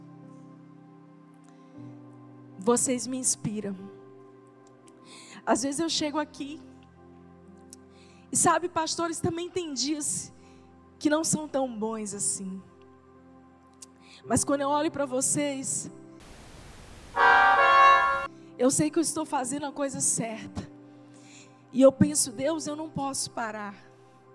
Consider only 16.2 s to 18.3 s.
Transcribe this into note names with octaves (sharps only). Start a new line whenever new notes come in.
G3 B3 C#4 G4 A#4 G5
E4 F4 G4 C#5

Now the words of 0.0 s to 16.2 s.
Vocês me inspiram. Às vezes eu chego aqui e sabe, pastores também têm dias que não são tão bons assim. Mas quando eu olho para vocês,